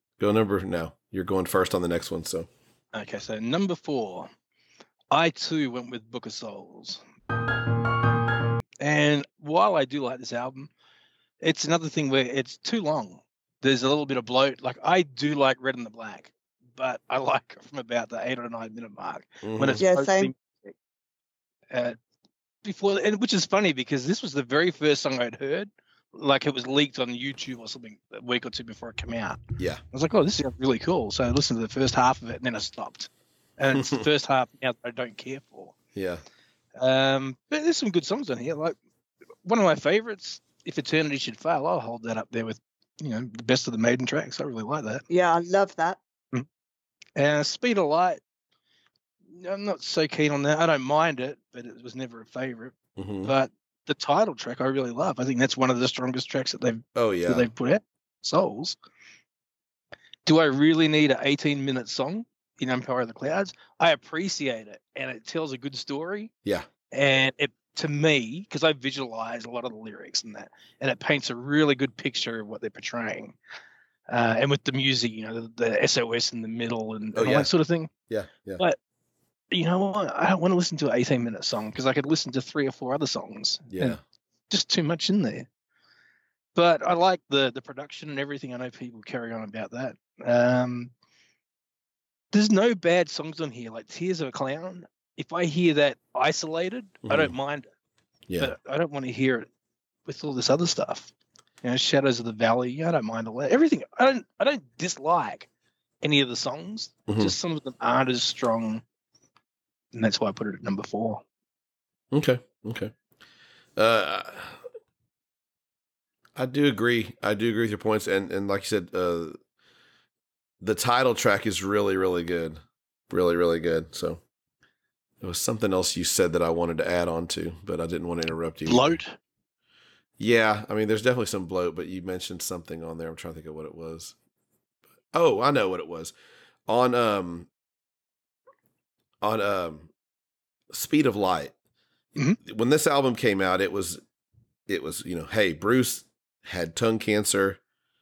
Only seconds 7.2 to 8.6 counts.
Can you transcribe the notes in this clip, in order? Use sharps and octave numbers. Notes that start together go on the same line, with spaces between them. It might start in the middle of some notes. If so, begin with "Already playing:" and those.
A#2 D#6 G6
F6 G#6
A#2
C#6 F6
A#2 D#6 G6
F6 G#6
A#2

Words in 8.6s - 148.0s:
And while I do like this album, it's another thing where it's too long. There's a little bit of bloat. Like I do like Red and the Black, but I like it from about the eight or nine minute mark when mhm. it's Yeah, same. music. Uh, before, and which is funny because this was the very first song I'd heard. Like it was leaked on YouTube or something a week or two before it came out. yeah, I was like, oh, this is really cool. So I listened to the first half of it and then I stopped. And it's the first half now that I don't care for. yeah, Um, but there's some good songs on here. Like one of my favorites, If Eternity Should Fail, I'll hold that up there with, you know, the best of the Maiden tracks. I really like that. Yeah, I love that. And Speed of Light, I'm not so keen on that. I don't mind it, but it was never a favorite. hmm But the title track I really love. I think that's one of the strongest tracks that they've oh that yeah, they've put out. Souls. Do I really need an 18 minute song in Empire of the Clouds? I appreciate it, and it tells a good story. yeah, And it, to me, because I visualize a lot of the lyrics and that, and it paints a really good picture of what they're portraying. Uh, and with the music, you know, the, the SOS in the middle and, Oh, and all that sort of thing. yeah, yeah. But you know what? I don't want to listen to an 18 minute song because I could listen to three or four other songs. Yeah. Just too much in there. But I like the the production and everything. I know people carry on about that. Um, there's no bad songs on here, like Tears of a Clown. If I hear that isolated, I don't mind it. Yeah. But I don't want to hear it with all this other stuff. You know, Shadows of the Valley. I don't mind all that. Everything. I don't. I don't dislike any of the songs. Mhm. Just some of them aren't as strong, and that's why I put it at number four. Okay. Okay. Uh, I do agree. I do agree with your points, and and like you said, uh, the title track is really, really good, really, really good. So there was something else you said that I wanted to add on to, but I didn't want to interrupt you. Bloat. Yeah, I mean, there's definitely some bloat, but you mentioned something on there. I'm trying to think of what it was. Oh, I know what it was. On um on um Speed of Light. When this album came out, it was it was, you know, hey, Bruce had tongue cancer